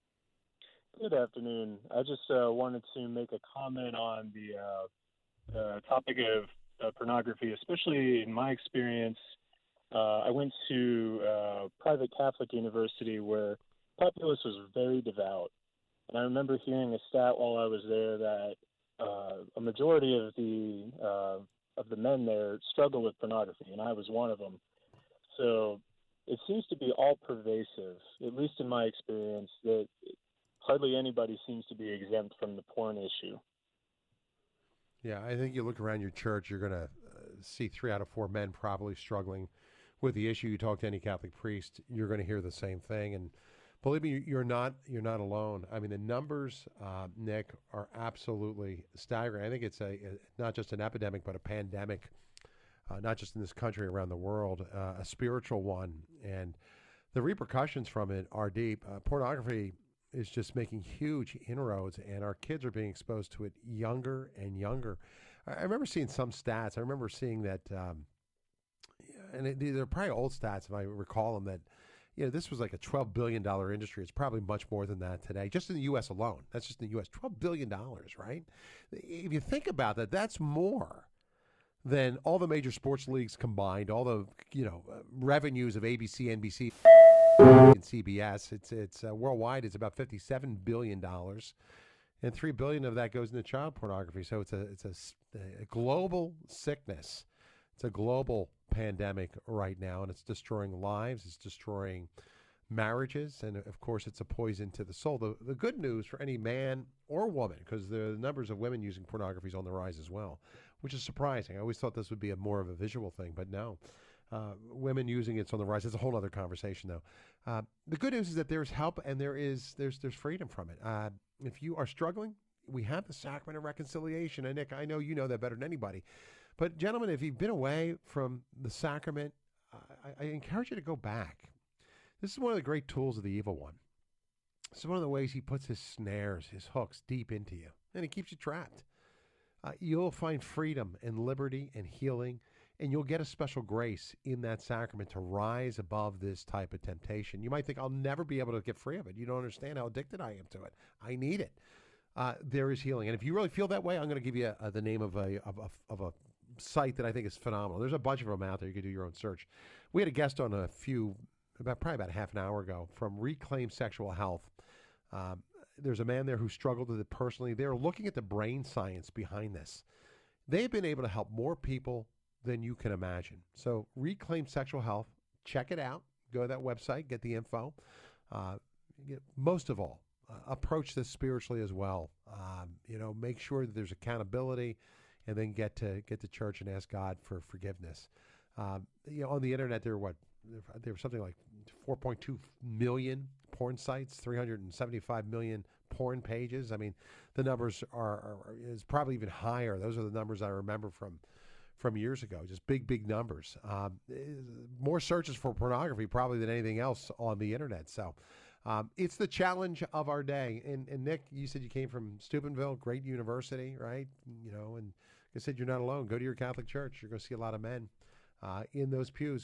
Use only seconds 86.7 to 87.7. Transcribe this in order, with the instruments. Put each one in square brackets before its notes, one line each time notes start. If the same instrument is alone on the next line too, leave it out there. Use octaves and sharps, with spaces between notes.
[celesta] E5
[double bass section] C3 [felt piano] G#4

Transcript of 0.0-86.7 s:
Good afternoon. I just uh, wanted to make a comment on the uh, topic of uh, pornography, especially in my experience uh, I went to a private Catholic university where populace was very devout, and I remember hearing a stat while I was there that uh, a majority of the uh, of the men there struggle with pornography, and I was one of them. So it seems to be all pervasive, at least in my experience, that hardly anybody seems to be exempt from the porn issue. Yeah, I think you look around your church, you're going to uh, see three out of four men probably struggling with the issue. You talk to any Catholic priest, you're going to hear the same thing. And Believe me, you're not you're not alone. I mean, the numbers, uh, Nick, are absolutely staggering. I think it's a, a not just an epidemic, but a pandemic, uh, not just in this country, around the world, uh, a spiritual one, and the repercussions from it are deep. Uh, pornography is just making huge inroads, and our kids are being exposed to it younger and younger. I, I remember seeing some stats. I remember seeing that, um, and it, they're probably old stats if I recall them that you know, this was like a $12 billion industry. It's probably much more than that today, just in the U.S. alone. That's just in the U.S. $12 billion, right? If you think about that, that's more than all the major sports leagues combined, all the, you know, uh, revenues of ABC, NBC,